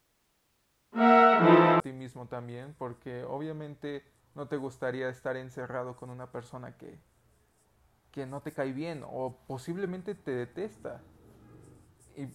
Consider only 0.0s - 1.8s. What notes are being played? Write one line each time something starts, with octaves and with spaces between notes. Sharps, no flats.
A#3 A#4 E5 F#5
E3 F3 D#4 E4 A4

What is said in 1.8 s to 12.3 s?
ti mismo también, porque obviamente no te gustaría estar encerrado con una persona que, que no te cae bien o posiblemente te detesta y,